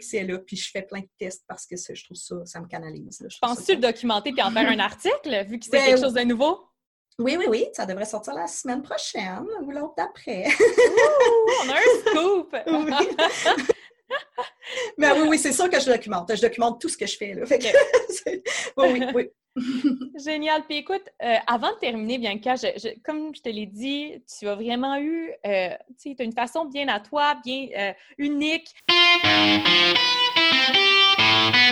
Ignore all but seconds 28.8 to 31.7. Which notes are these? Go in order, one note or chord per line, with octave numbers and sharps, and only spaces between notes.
F4
G#2
F3
B4
E4
C4
G4
A2
B3